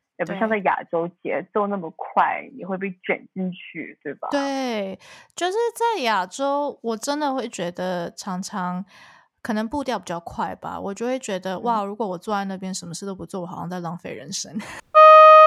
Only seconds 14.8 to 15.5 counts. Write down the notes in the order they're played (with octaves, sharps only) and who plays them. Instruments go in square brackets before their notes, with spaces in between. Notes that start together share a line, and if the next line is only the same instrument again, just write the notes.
[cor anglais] D#5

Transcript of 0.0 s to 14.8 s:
也不像在亚洲节奏那么快，你会被卷进去，对吧？对，就是在亚洲，我真的会觉得常常。可能步调比较快吧，我就会觉得哇，如果我坐在那边什么事都不做，我好像在浪费人生，